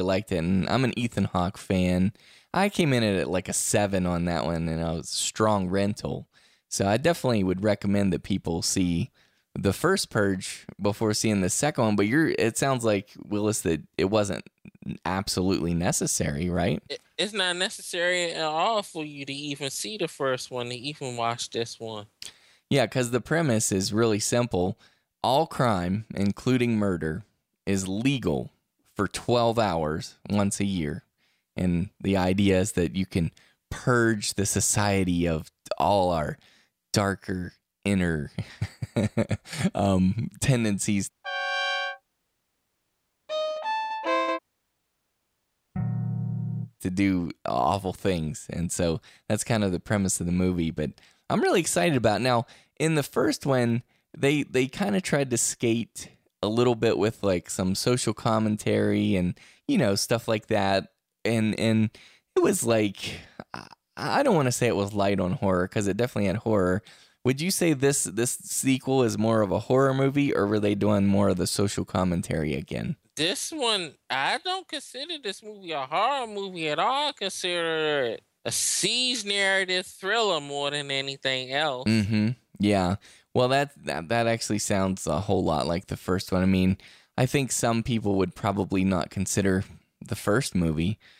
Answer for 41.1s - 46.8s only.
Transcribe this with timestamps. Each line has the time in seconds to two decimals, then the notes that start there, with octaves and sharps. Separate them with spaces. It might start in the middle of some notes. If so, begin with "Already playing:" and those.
41.26 C#5 F#5 G5
43.29 D#5
43.64 A5
44.04 E4 C5
45.76 A#2 D#3 F#3